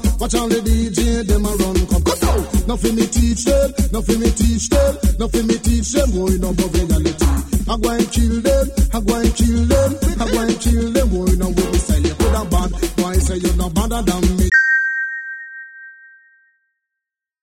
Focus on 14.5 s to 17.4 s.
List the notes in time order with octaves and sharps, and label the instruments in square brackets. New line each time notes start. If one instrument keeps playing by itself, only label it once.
[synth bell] G6 A#6